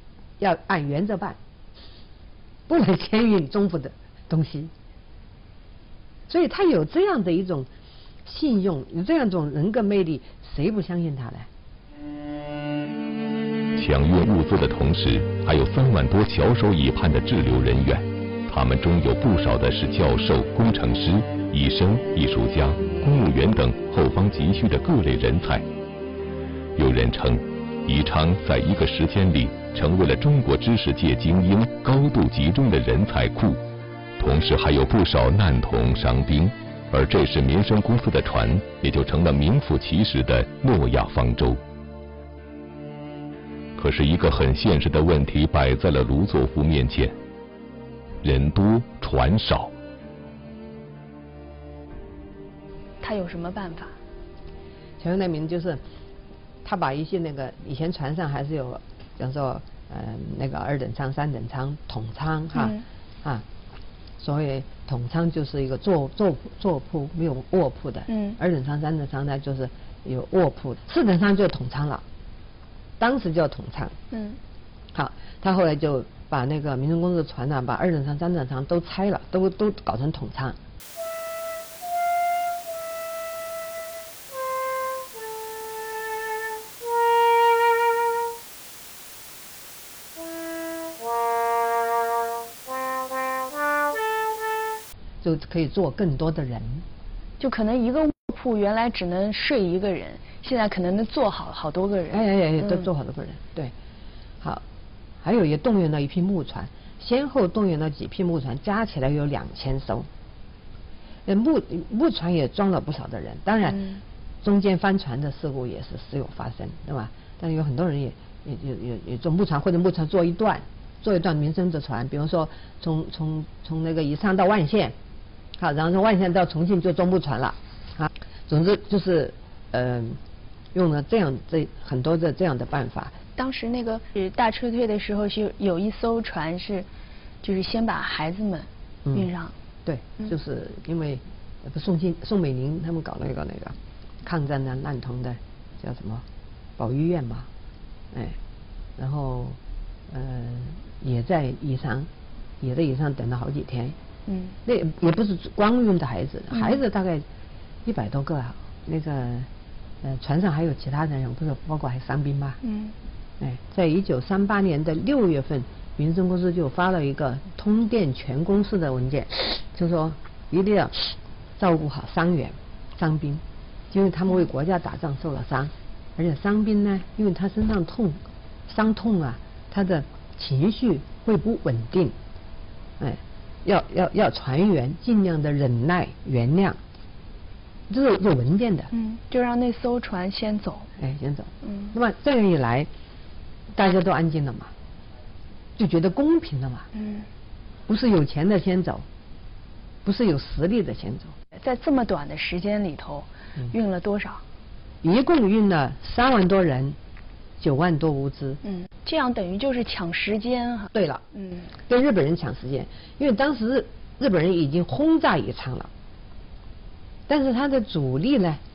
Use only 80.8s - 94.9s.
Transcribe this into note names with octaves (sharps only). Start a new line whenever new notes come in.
E5
F5
E5
C5
A4
A#4
E4
A#3
C4
C4
D4
A4
A4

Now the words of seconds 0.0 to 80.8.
要按原则办，不能牵运中府的东西，所以他有这样的一种信用，有这样一种人格魅力，谁不相信他呢？抢运物资的同时，还有三万多翘首以盼的滞留人员，他们中有不少的是教授、工程师、医生、艺术家、公务员等后方急需的各类人才。有人称，宜昌在一个时间里。成为了中国知识界精英高度集中的人才库，同时还有不少难童伤兵，而这时民生公司的船也就成了名副其实的诺亚方舟。可是，一个很现实的问题摆在了卢作孚面前：人多船少。他有什么办法？前面那名就是，他把一些那个以前船上还是有。比方说，嗯，那个二等舱、三等舱、统舱哈，啊，所以统舱就是一个坐坐坐铺没有卧铺的，嗯，二等舱、三等舱呢就是有卧铺的，四等舱就统舱了，当时叫统舱，嗯，好，他后来就把那个民生公司的船呢，把二等舱、三等舱都拆了，都都搞成统舱，